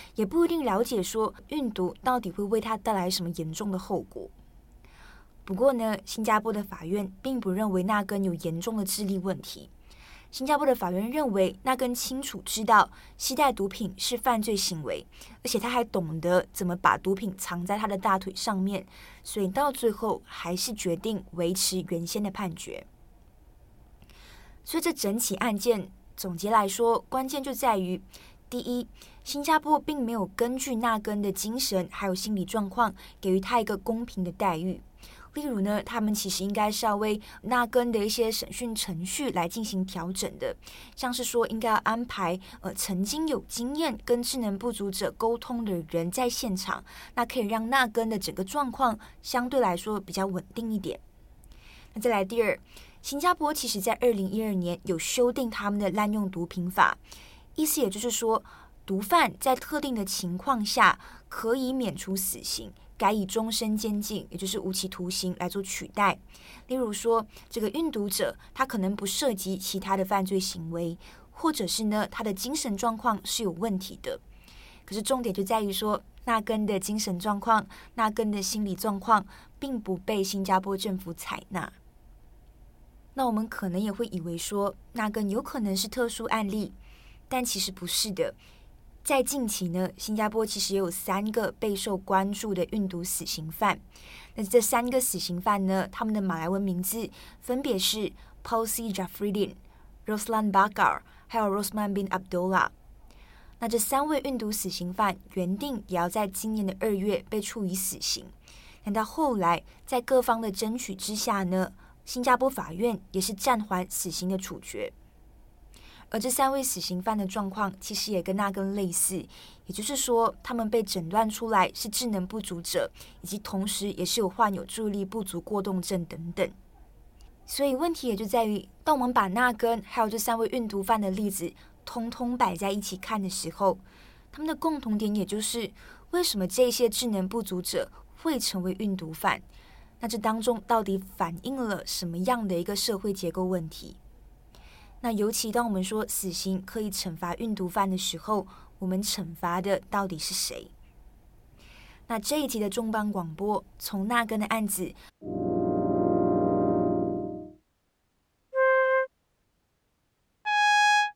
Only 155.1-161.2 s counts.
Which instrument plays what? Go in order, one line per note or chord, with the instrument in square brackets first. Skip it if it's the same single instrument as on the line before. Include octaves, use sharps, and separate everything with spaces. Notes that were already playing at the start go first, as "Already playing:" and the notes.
[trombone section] A#1 F#2 G3 D#4 F4
[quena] C5
[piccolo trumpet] G#5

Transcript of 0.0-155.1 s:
也不一定了解说运毒到底会为他带来什么严重的后果。不过呢，新加坡的法院并不认为纳根有严重的智力问题。新加坡的法院认为，纳根清楚知道携带毒品是犯罪行为，而且他还懂得怎么把毒品藏在他的大腿上面，所以到最后还是决定维持原先的判决。所以这整起案件总结来说，关键就在于：第一，新加坡并没有根据纳根的精神还有心理状况，给予他一个公平的待遇。例如呢，他们其实应该是要为纳根的一些审讯程序来进行调整的，像是说应该要安排呃曾经有经验跟智能不足者沟通的人在现场，那可以让纳根的整个状况相对来说比较稳定一点。那再来第二，新加坡其实在二零一二年有修订他们的滥用毒品法，意思也就是说，毒贩在特定的情况下可以免除死刑。改以终身监禁，也就是无期徒刑来做取代。例如说，这个运毒者他可能不涉及其他的犯罪行为，或者是呢，他的精神状况是有问题的。可是重点就在于说，那根的精神状况、那根的心理状况，并不被新加坡政府采纳。那我们可能也会以为说，那根有可能是特殊案例，但其实不是的。在近期呢，新加坡其实也有三个备受关注的运毒死刑犯。那这三个死刑犯呢，他们的马来文名字分别是 p a u l C. Jafrudin、Roslan Bakar，还有 Rosman bin Abdullah。那这三位运毒死刑犯原定也要在今年的二月被处以死刑，但到后来在各方的争取之下呢，新加坡法院也是暂缓死刑的处决。而这三位死刑犯的状况其实也跟纳根类似，也就是说，他们被诊断出来是智能不足者，以及同时也是有患有注意力不足过动症等等。所以问题也就在于，当我们把纳根还有这三位运毒犯的例子通通摆在一起看的时候，他们的共同点也就是为什么这些智能不足者会成为运毒犯？那这当中到底反映了什么样的一个社会结构问题？那尤其当我们说死刑可以惩罚运毒犯的时候，我们惩罚的到底是谁？那这一集的重磅广播，从那根的案子，